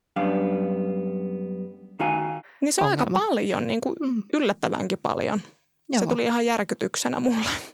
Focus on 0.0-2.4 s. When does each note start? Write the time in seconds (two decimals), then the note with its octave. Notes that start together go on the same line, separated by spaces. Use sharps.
0.16 F#2 G3 B3 D4 F5
1.99 D#3 D#4 F#4 F5 G#5